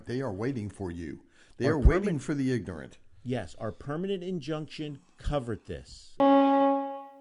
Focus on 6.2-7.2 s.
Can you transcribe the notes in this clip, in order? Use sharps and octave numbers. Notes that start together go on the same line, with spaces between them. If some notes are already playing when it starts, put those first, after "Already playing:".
Already playing: C#4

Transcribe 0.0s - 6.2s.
They are waiting for you. They Our are waiting for the ignorant. Yes, our permanent injunction covered this.